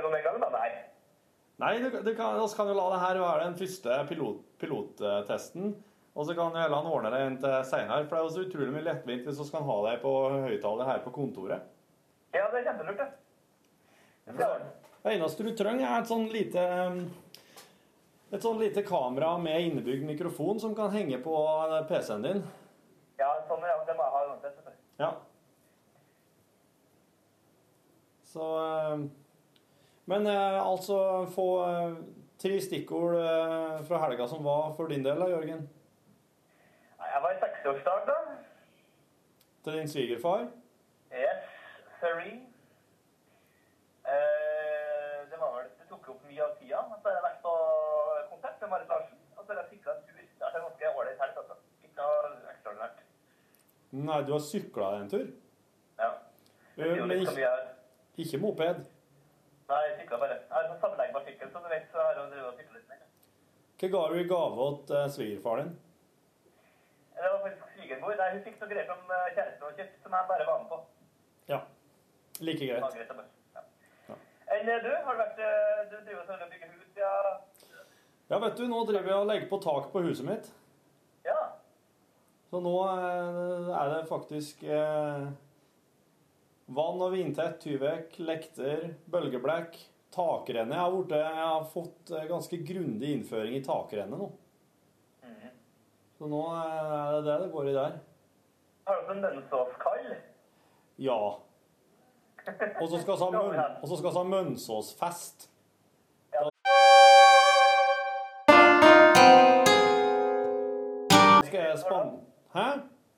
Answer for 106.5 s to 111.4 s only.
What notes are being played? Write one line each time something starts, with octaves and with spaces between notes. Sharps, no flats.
C#5 G5
D4 F4
D#4 F4
B3 C4
G#4
G3 D4 A#4